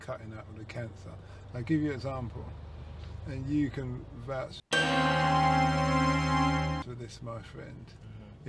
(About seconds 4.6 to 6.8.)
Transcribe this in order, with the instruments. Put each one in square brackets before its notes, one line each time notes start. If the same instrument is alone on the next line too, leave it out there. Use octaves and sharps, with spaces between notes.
[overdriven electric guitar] D#2 C#5 [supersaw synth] C4 C#4 C6 [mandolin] G5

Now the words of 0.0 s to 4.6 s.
cutting out of the cancer. I'll give you an example, and you can vouch